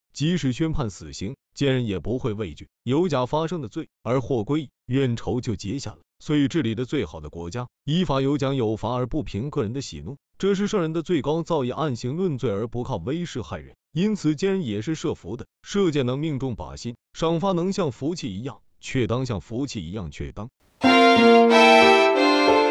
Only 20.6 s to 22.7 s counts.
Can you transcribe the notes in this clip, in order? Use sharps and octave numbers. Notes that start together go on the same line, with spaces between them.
C4 F4 A#4 F5
A#3
E4 A4 E5 G5
G4
D4 F4 C5
A4